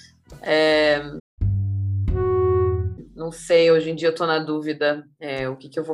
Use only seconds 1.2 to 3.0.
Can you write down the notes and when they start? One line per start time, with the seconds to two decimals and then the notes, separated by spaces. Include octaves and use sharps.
1.41 G2
2.08 F2 G#2 F#4